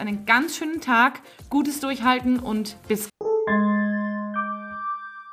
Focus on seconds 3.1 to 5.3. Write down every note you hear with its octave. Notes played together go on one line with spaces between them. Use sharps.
G#4 A4
G#3 C6 G#6 A6
D6 G6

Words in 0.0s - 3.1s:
einen ganz schönen Tag, gutes Durchhalten und bis